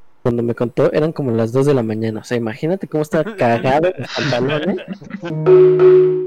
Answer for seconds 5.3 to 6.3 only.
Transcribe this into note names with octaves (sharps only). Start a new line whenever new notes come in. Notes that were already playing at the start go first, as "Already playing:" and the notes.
Already playing: D#3
F#4
F#4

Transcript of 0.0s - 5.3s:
cuando me contó eran como las 2 de la mañana. O sea, imagínate cómo estaba cagado en pantalones.